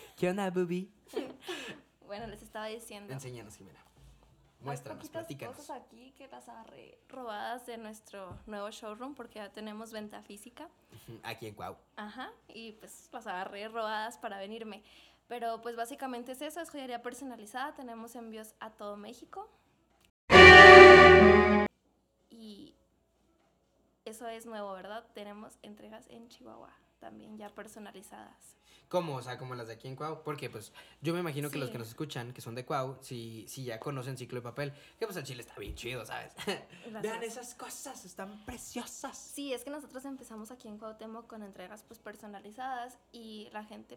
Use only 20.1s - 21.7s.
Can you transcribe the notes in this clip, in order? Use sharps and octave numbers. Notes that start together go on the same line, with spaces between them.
E2 F#4 G4 D5
G#3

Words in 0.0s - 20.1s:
¿Qué onda, Bubi? Bueno, les estaba diciendo. Enséñanos, Jimena. Hay Muéstranos, poquitas platícanos. cosas aquí que las agarré robadas de nuestro nuevo showroom porque ya tenemos venta física. Aquí en Cuau. Ajá, y pues las agarré robadas para venirme. Pero pues básicamente es eso, es joyería personalizada, tenemos envíos a todo México